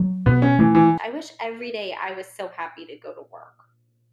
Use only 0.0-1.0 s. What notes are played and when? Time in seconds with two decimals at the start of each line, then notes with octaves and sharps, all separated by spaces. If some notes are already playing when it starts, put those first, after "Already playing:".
Already playing: F#3
0.26 B2 B3
0.42 C#4
0.59 E3 A3
0.75 E3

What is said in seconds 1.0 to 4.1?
I wish every day i was so happy to go to work